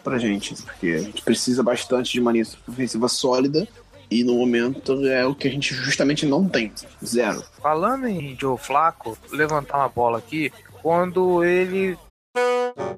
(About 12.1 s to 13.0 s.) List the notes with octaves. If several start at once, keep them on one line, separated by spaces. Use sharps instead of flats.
B3
F#2 A#2 C#3 G3